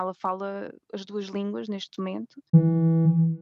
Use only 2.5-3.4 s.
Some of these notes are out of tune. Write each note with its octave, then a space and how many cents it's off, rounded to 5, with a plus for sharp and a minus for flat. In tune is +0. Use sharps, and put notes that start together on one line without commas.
E3 -10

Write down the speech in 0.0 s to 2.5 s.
Ela fala as duas línguas neste momento.